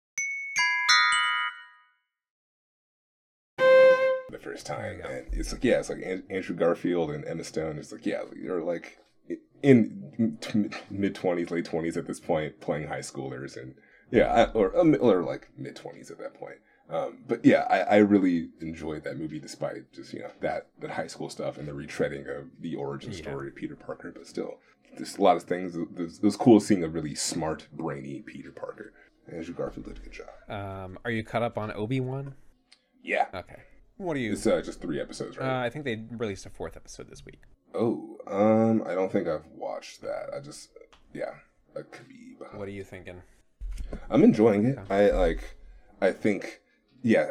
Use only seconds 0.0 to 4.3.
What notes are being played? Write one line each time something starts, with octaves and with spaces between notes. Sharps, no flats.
C#7
B5 G#6 C7 D7
D#6 F6 F#6 A#6 B6 C#7
F#7
C5